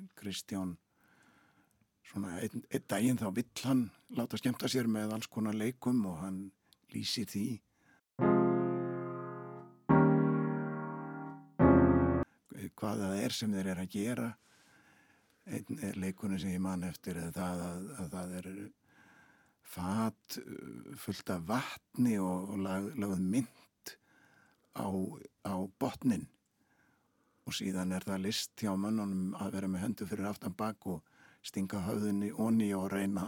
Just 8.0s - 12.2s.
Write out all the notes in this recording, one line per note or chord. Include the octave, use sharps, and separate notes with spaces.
C3 F3 G#3
D#3 G3 A#3 C#4
E2 C3 F3 G#3 C#4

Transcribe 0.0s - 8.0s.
Kristján svona einn, einn daginn þá vill hann láta skemta sér með alls konar leikum og hann lýsir því